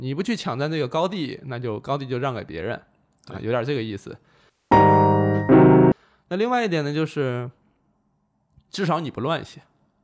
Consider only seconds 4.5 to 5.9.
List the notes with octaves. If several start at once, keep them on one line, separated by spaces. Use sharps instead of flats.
G#2 D#3 G3 A#5
C3 D#3 F#3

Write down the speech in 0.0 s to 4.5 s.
你不去抢占这个高地，那就高地就让给别人啊，有点这个意思。